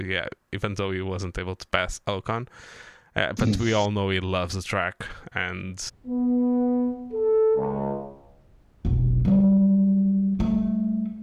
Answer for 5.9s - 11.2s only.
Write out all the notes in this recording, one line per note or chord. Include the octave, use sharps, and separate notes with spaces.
B3
A4
C#2
F1 B1
F#3 G3
G3 A3